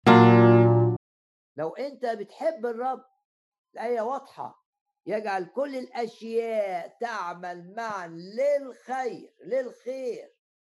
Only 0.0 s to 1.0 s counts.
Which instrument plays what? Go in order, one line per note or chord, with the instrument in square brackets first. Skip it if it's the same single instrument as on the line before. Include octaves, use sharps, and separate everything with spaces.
[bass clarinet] A#2 [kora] F#3 D4 F4 [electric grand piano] A#3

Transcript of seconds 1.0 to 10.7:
لو أنت بتحب الرب الآية واضحة. يجعل كل الأشياء تعمل معا للخير للخير.